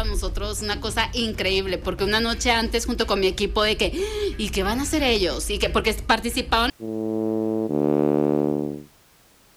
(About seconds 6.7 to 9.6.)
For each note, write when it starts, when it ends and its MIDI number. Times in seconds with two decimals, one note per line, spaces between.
6.81 7.68 45
7.69 8.83 38